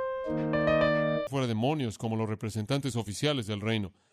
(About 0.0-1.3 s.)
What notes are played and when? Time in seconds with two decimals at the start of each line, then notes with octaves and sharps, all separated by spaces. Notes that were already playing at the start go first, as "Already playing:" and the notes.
Already playing: C5
0.25 D#3 A#3 D#4
0.53 D5
0.67 D#5
0.81 D5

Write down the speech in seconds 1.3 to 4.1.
fuera demonios como los representantes oficiales del reino.